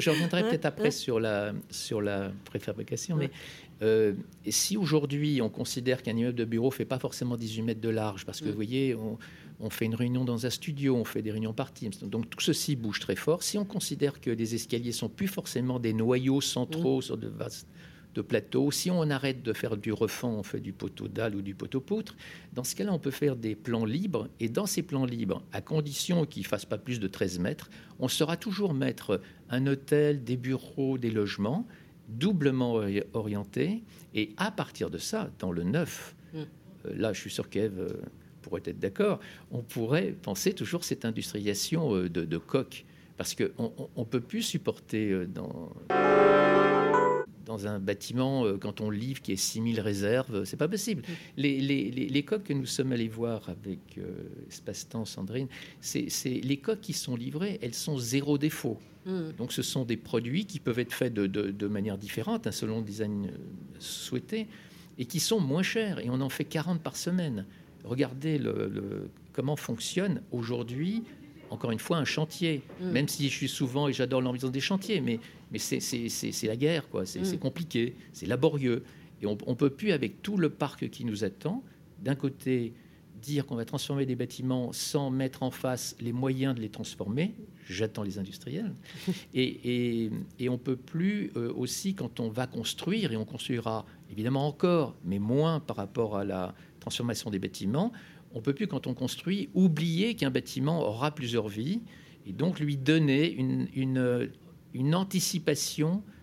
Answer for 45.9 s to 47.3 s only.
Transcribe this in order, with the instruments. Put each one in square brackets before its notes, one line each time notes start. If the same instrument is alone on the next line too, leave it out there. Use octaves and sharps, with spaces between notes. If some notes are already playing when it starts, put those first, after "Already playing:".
Already playing: [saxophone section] D3 G3 C4 [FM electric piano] F4 F#4
[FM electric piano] G#4
G4
G4
G4
A4
B4